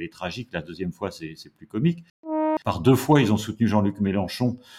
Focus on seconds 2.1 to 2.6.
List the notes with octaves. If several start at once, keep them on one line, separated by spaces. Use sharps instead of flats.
D#4